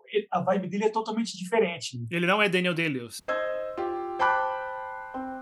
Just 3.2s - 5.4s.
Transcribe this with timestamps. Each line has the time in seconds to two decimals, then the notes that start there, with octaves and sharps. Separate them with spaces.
3.28 C5 D#5 E6 G#6
3.77 F4 G4
4.19 C5 G5 A5 B5 D6 F#6
5.14 C4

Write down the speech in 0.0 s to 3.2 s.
A vibe dele é totalmente diferente. Ele não é Daniel Day-Lewis.